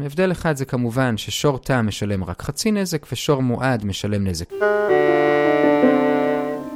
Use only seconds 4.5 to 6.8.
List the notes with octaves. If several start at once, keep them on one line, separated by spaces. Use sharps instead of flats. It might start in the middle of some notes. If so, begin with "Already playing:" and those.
Already playing: G4
G#3
D3 F#4
F4
F4
D#4
D4
C4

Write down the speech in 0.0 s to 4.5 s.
הבדל אחד זה כמובן ששור תם משלם רק חצי נזק, ושור מועד משלם נזק